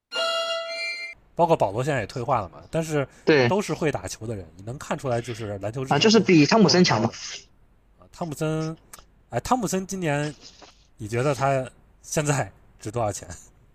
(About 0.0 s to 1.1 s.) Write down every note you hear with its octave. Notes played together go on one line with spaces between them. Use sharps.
E5 F6
C7 D7